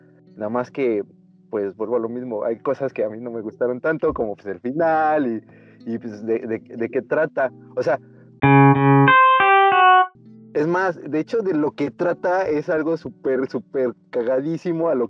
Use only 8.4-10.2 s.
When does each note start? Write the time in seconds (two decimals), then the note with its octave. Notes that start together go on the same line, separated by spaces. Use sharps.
8.43 C#3
8.75 C#3
9.08 C5
9.40 G4
9.72 F#4